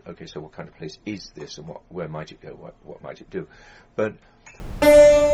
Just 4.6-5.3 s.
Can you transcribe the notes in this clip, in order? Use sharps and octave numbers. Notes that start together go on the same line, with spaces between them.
D4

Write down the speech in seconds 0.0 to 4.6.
okay, so what kind of place is this, and what, where might it go? What, what might it do? But